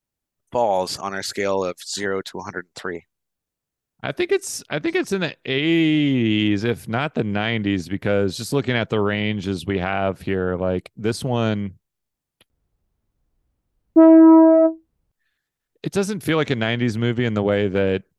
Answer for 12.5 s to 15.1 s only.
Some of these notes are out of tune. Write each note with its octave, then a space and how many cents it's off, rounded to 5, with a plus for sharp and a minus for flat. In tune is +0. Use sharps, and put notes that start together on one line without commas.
E4 -35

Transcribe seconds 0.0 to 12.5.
falls on our scale of 0 to 103? I think it's I think it's in the 80s, if not the 90s, because just looking at the ranges we have here, like this one,